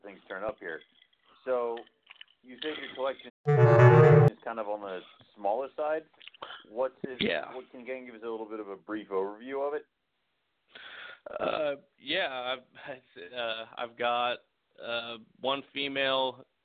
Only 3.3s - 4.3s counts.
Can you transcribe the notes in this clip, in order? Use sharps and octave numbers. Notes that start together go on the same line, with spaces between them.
D3
B2
A#2
B2
D#3
D3
A#2